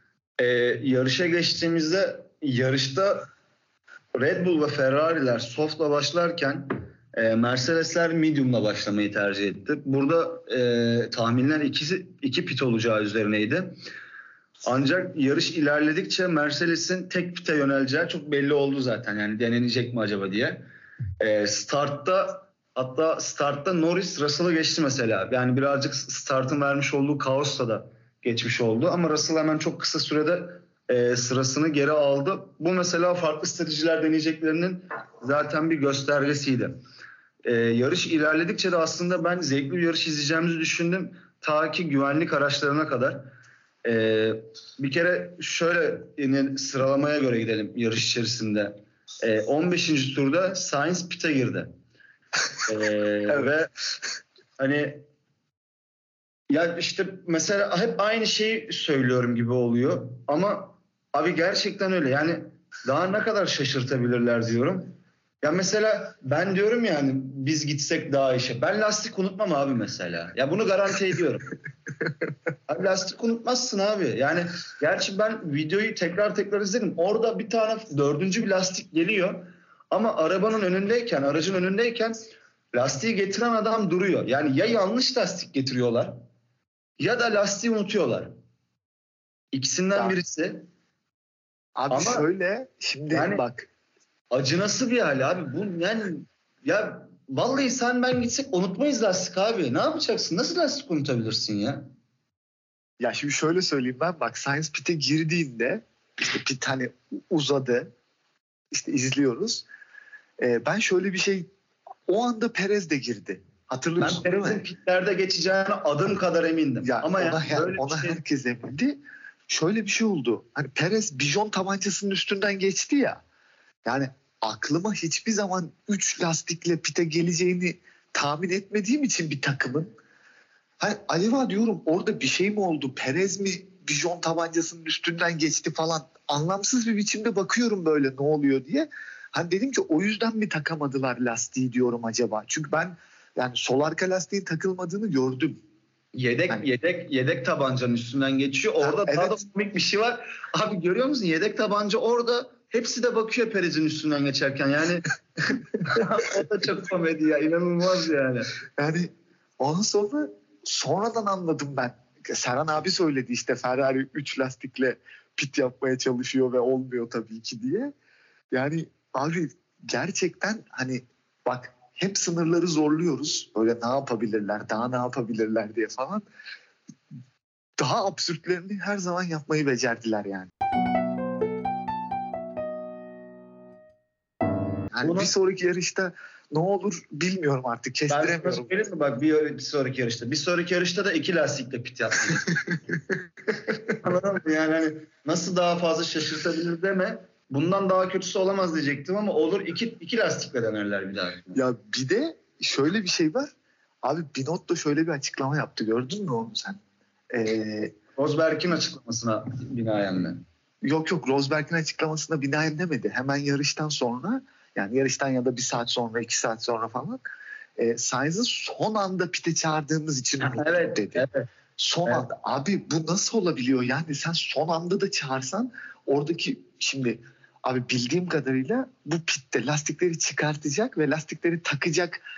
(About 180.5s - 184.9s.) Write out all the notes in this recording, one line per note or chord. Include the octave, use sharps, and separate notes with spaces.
G5
B1 B2 F#3 F#5
F#5
E5
C5
A4
G5
A5
G5
E5
D#5
A1 G2 D#3 E5